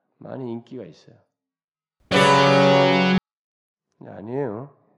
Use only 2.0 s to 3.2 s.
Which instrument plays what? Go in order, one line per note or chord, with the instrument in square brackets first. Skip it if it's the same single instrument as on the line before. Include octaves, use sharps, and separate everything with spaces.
[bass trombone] C#3 [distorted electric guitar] F#3 [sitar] G4 B4 D5